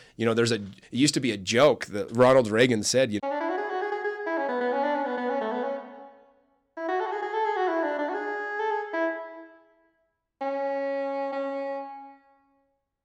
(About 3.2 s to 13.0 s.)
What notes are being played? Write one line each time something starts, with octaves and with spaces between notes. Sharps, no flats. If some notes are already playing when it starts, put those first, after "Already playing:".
C#4
D4
E4
F#4
G#4
F#4
G#4
G#4
G#4
E4
C#4
B3
B3
C#4
D4
C#4
B3
B3
C#4
A3
B3
C#4
E4
F#4
A4
F#4
G#4
G#4
A4
G#4
F#4
E4
D4
D4
F#4
G#4
A4
G#4
E4
C#4
C#4